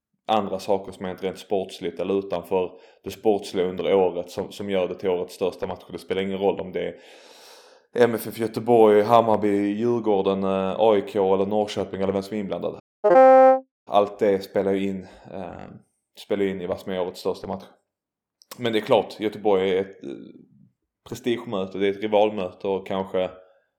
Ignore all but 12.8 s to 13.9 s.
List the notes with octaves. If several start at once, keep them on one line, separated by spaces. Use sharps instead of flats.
G#3
F3
C4